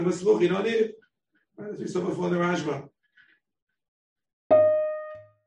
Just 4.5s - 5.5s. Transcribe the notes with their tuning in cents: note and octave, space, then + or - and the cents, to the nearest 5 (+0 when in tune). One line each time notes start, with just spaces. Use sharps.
D#5 -20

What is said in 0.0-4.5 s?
you don't need we saw before the Rashba.